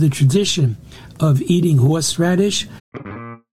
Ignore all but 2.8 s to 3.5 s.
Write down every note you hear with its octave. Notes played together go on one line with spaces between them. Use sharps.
A#2
C#3
G2
G#2
A#2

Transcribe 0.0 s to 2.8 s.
the tradition of eating horseradish,